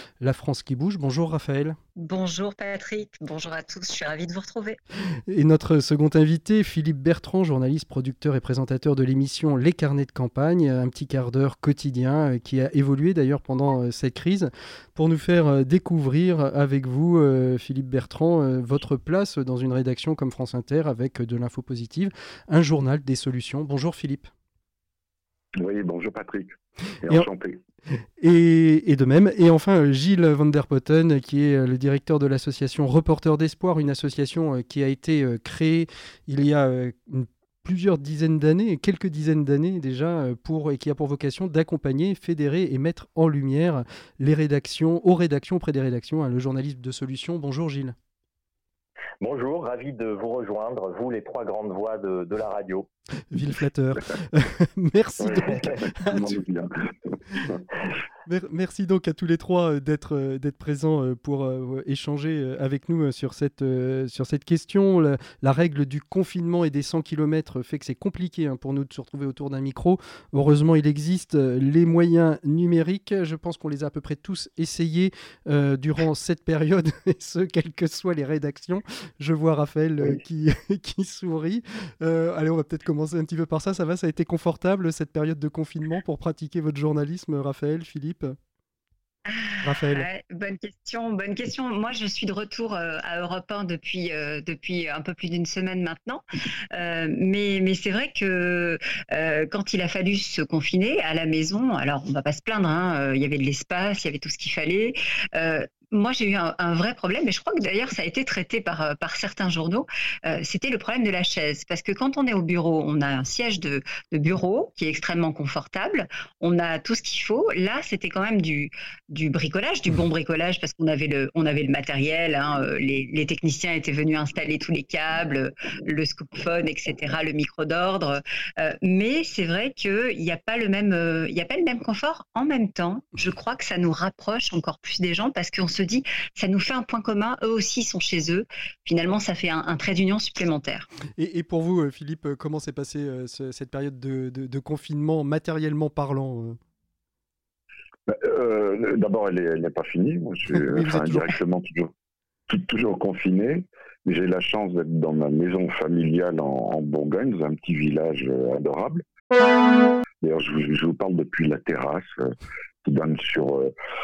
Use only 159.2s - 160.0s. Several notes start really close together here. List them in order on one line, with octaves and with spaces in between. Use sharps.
B3 B4 A3